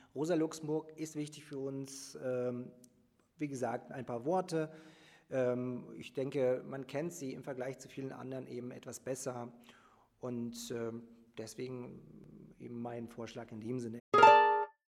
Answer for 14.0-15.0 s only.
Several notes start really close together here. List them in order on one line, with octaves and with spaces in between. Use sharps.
G#4 A#4 A5 D5